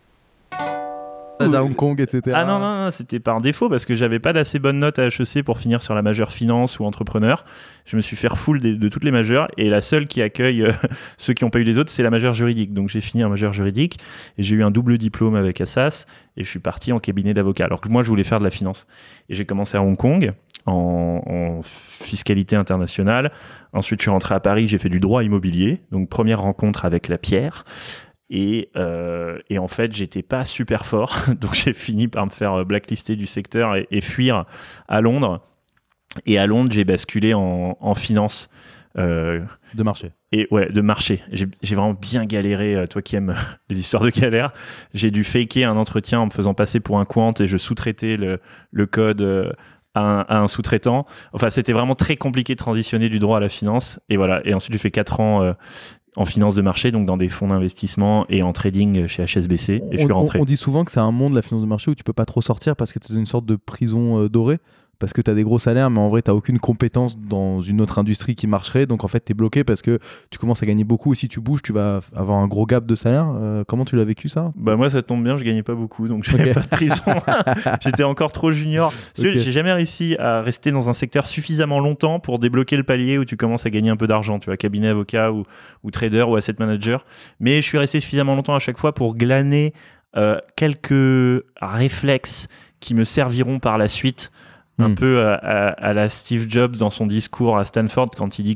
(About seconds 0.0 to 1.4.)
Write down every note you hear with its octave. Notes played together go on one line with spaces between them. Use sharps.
F#4
D4
B4